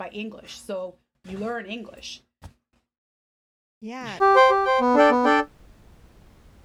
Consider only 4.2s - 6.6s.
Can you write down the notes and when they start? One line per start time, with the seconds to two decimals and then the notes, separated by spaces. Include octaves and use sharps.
4.21 G4
4.36 C5 G5
4.50 G4
4.65 C5 G5
4.80 B3
4.94 D4 A4 D5 G5
5.10 B3
5.24 D4 A4 D5 G5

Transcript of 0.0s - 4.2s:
by English. So you learn English. Yeah,